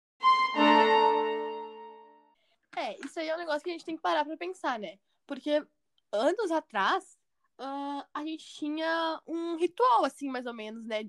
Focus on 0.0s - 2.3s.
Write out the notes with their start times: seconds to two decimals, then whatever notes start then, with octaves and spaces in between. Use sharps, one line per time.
0.22 C6
0.57 A3 D4 A4 A#5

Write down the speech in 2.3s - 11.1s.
É, isso aí é um negócio que a gente tem que parar para pensar, né? Porque anos atrás, uh, a gente tinha um ritual, assim, mais ou menos, né?